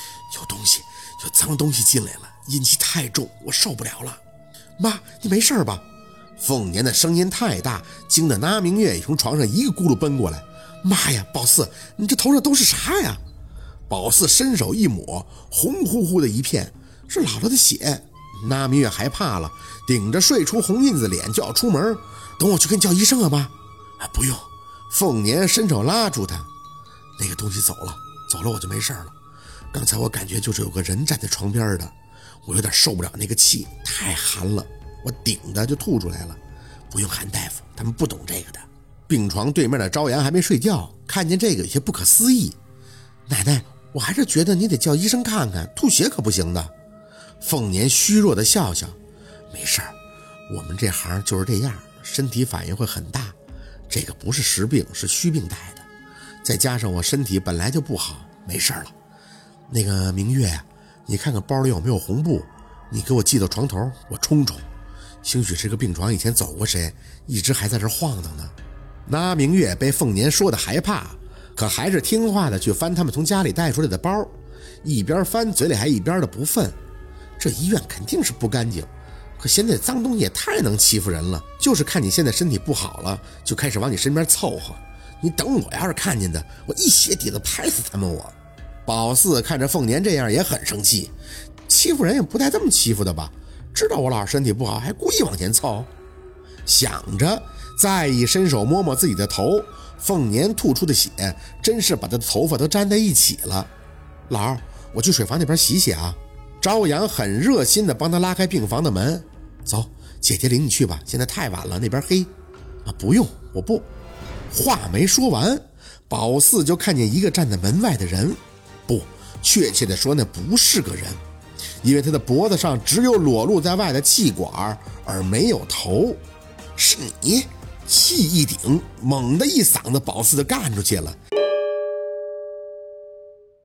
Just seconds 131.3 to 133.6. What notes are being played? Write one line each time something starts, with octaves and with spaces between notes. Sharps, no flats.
G#4 D5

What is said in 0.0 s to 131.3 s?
有东西，有脏东西进来了，阴气太重，我受不了了。妈，你没事吧？凤年的声音太大，惊得那明月也从床上一个咕噜奔过来。妈呀，宝四，你这头上都是啥呀？宝四伸手一抹，红乎乎的一片。是姥姥的血，那明月害怕了，顶着睡出红印子脸就要出门。等我去跟叫医生啊，妈。啊，不用。凤年伸手拉住他，那个东西走了，走了我就没事了。刚才我感觉就是有个人站在床边的，我有点受不了那个气，太寒了，我顶的就吐出来了。不用喊大夫，他们不懂这个的。病床对面的朝阳还没睡觉，看见这个有些不可思议。奶奶，我还是觉得你得叫医生看看，吐血可不行的。凤年虚弱的笑笑，没事儿，我们这行就是这样，身体反应会很大。这个不是实病，是虚病带的。再加上我身体本来就不好，没事了。那个明月呀，你看看包里有没有红布，你给我系到床头，我冲冲。兴许这个病床以前走过谁，一直还在这晃荡呢。那明月被凤年说的害怕，可还是听话的去翻他们从家里带出来的包，一边翻嘴里还一边的不忿。这医院肯定是不干净，可现在脏东西也太能欺负人了。就是看你现在身体不好了，就开始往你身边凑合。你等我要是看见的，我一鞋底子拍死他们！我宝四看着凤年这样也很生气，欺负人也不带这么欺负的吧？知道我老身体不好，还故意往前凑。想着，再一伸手摸摸自己的头，凤年吐出的血真是把他的头发都粘在一起了。老二，我去水房那边洗洗啊。朝阳很热心地帮他拉开病房的门，走，姐姐领你去吧。现在太晚了，那边黑。啊，不用，我不。话没说完，宝四就看见一个站在门外的人，不，确切的说，那不是个人，因为他的脖子上只有裸露在外的气管，而没有头。是你？气一顶，猛地一嗓子，宝四就干出去了。